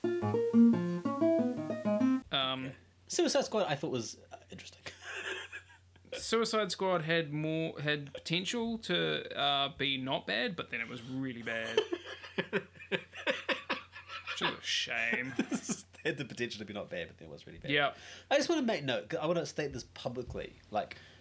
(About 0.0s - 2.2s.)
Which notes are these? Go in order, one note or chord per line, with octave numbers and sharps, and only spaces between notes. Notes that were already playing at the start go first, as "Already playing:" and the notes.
F4
G#2
A#4
A#3
F3
C#4
E4
B3
D#3
D#5
G#3
C4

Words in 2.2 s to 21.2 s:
Um, Suicide Squad, I thought was interesting. Suicide Squad had more had potential to uh, be not bad, but then it was really bad. Which is a shame. had the potential to be not bad, but then it was really bad. Yeah. I just want to make note. I want to state this publicly. Like,